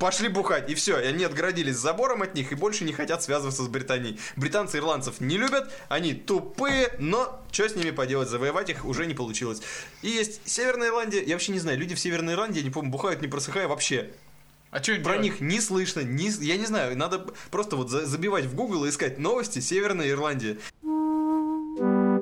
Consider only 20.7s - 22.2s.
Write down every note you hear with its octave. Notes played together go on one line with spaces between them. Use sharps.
D#4
G3 B3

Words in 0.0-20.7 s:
Пошли бухать, и все. И они отгородились забором от них и больше не хотят связываться с Британией. Британцы ирландцев не любят, они тупые, но что с ними поделать, завоевать их уже не получилось. И есть Северная Ирландия, я вообще не знаю, люди в Северной Ирландии, не помню, бухают не просыхая вообще. А что Про них не слышно, не, я не знаю, надо просто вот за- забивать в Google и искать новости Северная Ирландия.